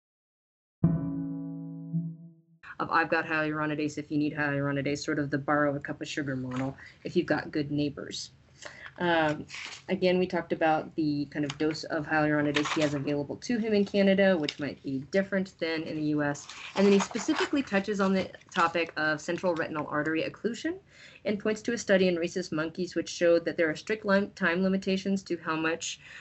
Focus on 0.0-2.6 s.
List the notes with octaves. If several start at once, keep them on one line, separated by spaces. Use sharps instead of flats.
E3 C#4